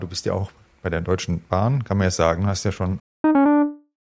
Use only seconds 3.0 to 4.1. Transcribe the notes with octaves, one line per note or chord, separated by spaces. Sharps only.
D#4
C#4
D4